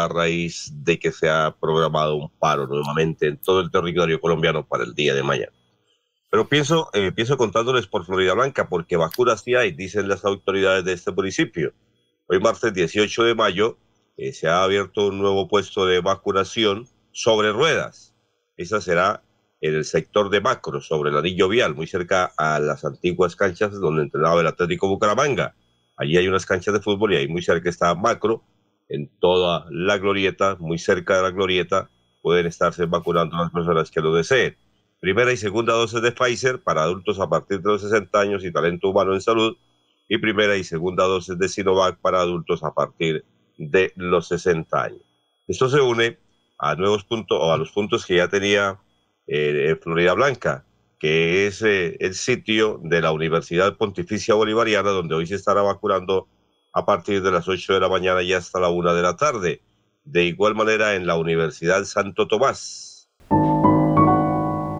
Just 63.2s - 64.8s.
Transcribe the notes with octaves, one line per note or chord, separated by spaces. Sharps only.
G#1 A5
G#1 B5
G#1 C#6
F#5